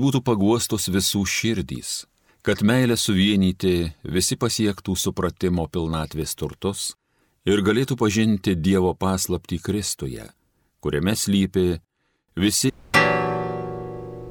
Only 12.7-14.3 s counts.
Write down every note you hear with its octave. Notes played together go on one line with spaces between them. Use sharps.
A#2 E3 F#3 D4 G4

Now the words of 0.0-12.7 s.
būtų paguostos visų širdys, kad meilė suvienyti visi pasiektų supratimo pilnatvės turtus ir galėtų pažinti Dievo paslapti Kristuje, kuriame slypi visi